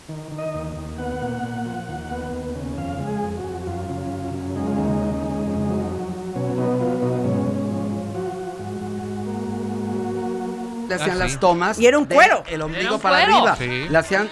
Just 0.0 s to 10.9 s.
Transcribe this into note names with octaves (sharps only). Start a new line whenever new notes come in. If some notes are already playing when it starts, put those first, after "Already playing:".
D#3
D#3
D#5
D#2
D#2
B3 F#5
A#2
A#2
F3
D#2
B3
D#2
C#3
F2 F5
G#3
G#4
F2
F#4
F2
F#4
F#2 F4
C#3
F#2
C#3
G#3 D#4
F4
D#2 D#4
C#3
G#3
F2
F#3
F#3
F#3
B2 C#4
B3 D#4
F#3 F4
B2 D#4
G#2 C#4
G#2
F3
F3
F3 F#4
F3
G#2
G#2
G#2
A#3
G#2
A#3
F#3
A#3
A#3
A#3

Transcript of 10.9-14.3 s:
le hacían Ah, sí. las tomas. Y era un cuero. El ombligo para cuero. arriba. Sí. Le, hacían,